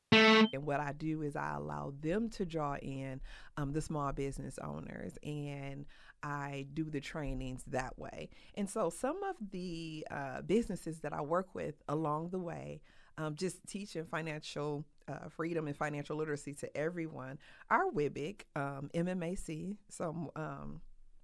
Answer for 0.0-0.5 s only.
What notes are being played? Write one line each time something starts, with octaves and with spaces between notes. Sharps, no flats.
A3